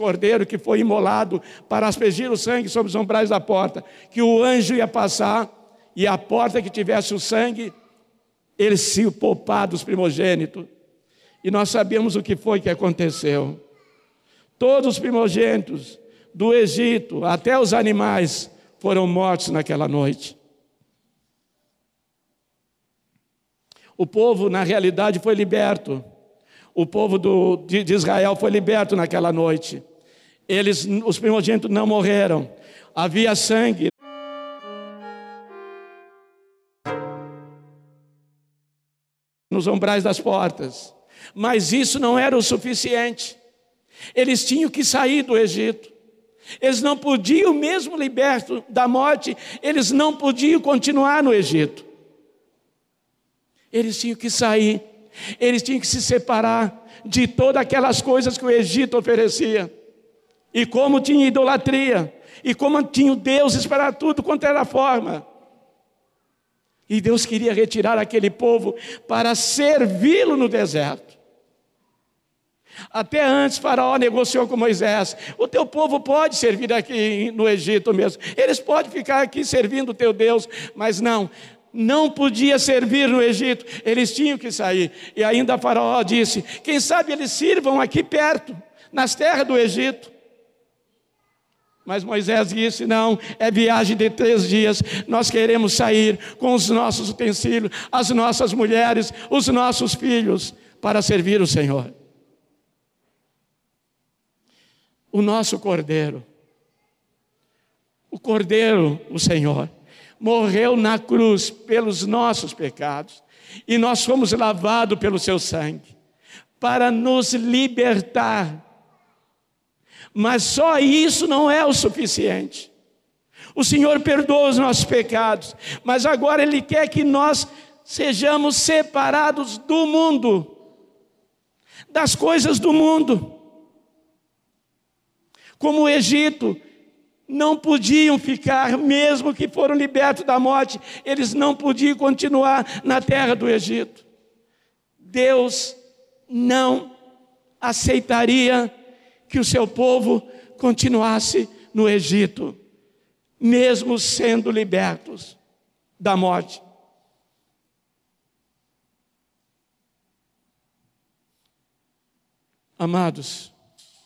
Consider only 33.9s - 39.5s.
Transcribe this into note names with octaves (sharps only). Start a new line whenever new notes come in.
C#4 D5
G#3 D5
A#4 G#5
F4 G4
D3 E4 G#4 A#4 C5